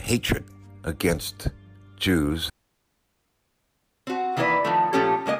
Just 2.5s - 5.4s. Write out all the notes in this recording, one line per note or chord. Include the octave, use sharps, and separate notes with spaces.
C4 F#4
D#3 E3 A#3 E4 B4 D5
D#3 F3 A3
A#2 F3 A3 C#4 G4 A4
C#3 G#3 A#3 D#5